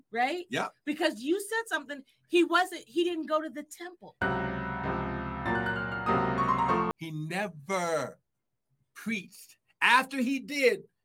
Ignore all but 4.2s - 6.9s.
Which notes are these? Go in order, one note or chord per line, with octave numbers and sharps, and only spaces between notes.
C#2 C3 F#3 F#6
C#2 C3 F3
A#2 F#3 A#3 A6
F#6
F#6
F6
F6
C#2 C3 F#3 A#3 D#6
C#6
C6
A#5
F3 A3 C#6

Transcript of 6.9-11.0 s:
He never preached. After he did,